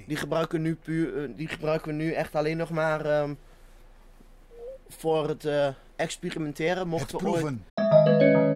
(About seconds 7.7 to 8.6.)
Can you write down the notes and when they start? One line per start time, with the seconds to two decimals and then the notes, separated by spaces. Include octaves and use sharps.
7.77 G#3 E5
7.91 D#3 D#5
8.06 G#3 B4
8.20 C#4 C#5
8.35 D#3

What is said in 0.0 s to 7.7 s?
Die gebruiken, we nu puur, die gebruiken we nu echt alleen nog maar ehm, voor het eh, experimenteren. Het Mochten we, ooit,